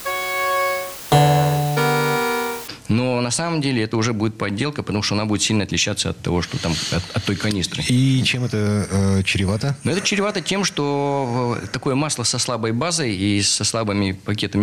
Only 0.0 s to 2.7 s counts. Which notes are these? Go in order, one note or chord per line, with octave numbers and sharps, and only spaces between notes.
F#4 C#5
E2 D3
B3 G4 A#4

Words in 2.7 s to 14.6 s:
Но на самом деле это уже будет подделка, потому что она будет сильно отличаться от того, что там от, от той канистры. И чем это э, чревато? Ну, это чревато тем, что э, такое масло со слабой базой и со слабыми пакетами,